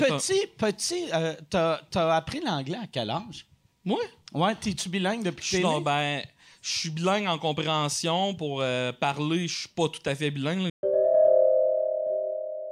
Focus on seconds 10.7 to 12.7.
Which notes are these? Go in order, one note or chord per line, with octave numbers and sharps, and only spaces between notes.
G4 C5 D5
D#5
E5
D#5
G4 C5 D5
G4 C5
G4 C5 D#5